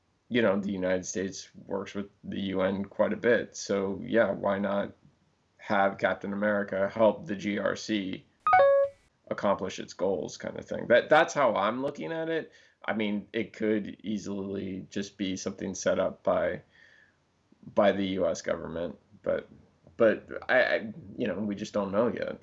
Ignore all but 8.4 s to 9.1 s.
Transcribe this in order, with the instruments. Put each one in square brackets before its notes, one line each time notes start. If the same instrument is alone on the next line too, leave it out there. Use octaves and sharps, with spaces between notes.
[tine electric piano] D#6
F#5
C#5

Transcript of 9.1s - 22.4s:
accomplish its goals, kind of thing. That that's how I'm looking at it. I mean, it could easily just be something set up by by the U.S. government, but but I, I you know we just don't know yet.